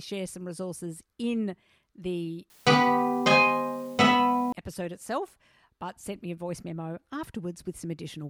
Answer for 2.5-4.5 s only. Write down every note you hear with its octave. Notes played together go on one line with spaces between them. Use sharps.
B3 G4 B4
C5 D#5 G#5
B3 E5 B5